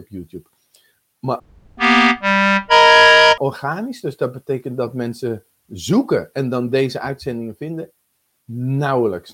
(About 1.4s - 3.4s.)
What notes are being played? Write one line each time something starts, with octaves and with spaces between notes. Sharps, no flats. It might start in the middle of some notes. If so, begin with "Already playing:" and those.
A#3 B3 G4
G3
A#4 D#5 A#5 B5 G#6